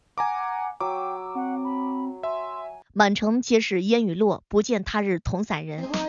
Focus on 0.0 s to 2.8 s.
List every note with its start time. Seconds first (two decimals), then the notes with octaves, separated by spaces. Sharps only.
0.18 F#5 G#5 A#5 D6
0.80 F#3 G5 D6 E6
1.35 C4 F#5
1.64 B5
2.23 E5 G#5 C6